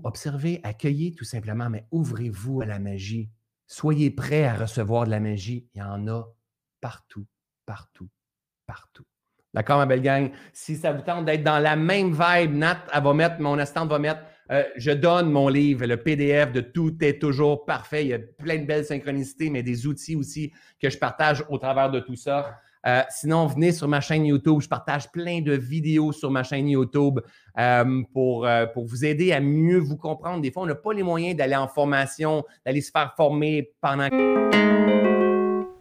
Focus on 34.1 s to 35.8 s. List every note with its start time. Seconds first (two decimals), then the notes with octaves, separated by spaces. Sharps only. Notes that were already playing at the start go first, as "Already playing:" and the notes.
Already playing: C4
34.19 G#4
34.36 A3
34.53 G#3 D#4
34.71 A3
34.88 C5
35.04 F#4
35.21 F#4